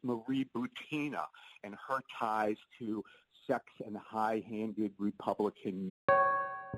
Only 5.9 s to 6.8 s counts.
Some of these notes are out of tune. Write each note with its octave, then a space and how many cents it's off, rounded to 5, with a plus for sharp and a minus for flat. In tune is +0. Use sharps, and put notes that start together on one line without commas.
C#5 -5 G5 -40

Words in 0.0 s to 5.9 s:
Marie Butina and her ties to sex and high-handed Republican